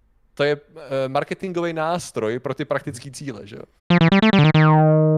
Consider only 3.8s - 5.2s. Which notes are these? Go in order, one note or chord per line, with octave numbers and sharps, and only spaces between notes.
F3
E3
G3
A3
G3
D3
D#3
D#3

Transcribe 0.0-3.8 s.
to je uh, marketingový nástroj pro ty praktické cíle, že jo.